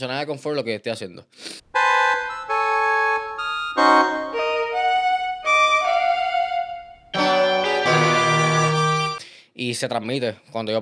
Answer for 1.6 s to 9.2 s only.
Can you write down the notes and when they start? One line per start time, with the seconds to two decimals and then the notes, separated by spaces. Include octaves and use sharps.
1.75 B4 C5 G#5 A5 B5
2.29 E6
2.49 A4 C#5 G#5
3.38 D#6 F6
3.77 C#4 D#4 F#4 C5 C#6
4.34 A#4 D#5
4.73 F#5
5.44 D#5 D6
5.83 F5 F#5
7.14 F#3 B3 D4 G5
7.64 G4 G#4
7.86 A#2 D#3 B3 F4 D6
8.20 D#3
8.75 D6